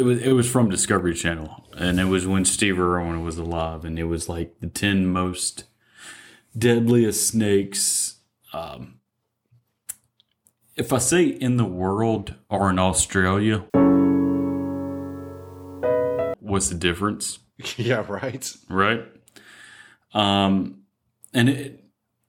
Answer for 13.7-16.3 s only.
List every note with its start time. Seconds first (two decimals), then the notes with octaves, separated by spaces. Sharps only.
13.74 F#2 C#3 F#3 C#4 E4 A4 C#5
15.83 B4 D#5
16.19 E5